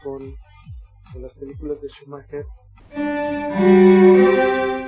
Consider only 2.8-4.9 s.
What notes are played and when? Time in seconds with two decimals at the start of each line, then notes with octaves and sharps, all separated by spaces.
2.93 D4
3.50 G3 F#4
4.17 C4 G4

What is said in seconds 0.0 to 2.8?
con, con las películas de Schumacher